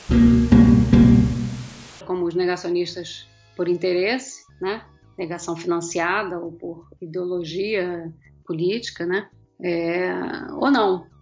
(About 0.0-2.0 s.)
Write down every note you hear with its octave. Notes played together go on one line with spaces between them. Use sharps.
C#2 B2 G3 A#3
C#2 B2 G3 A#3
C#2 B2 G3 A#3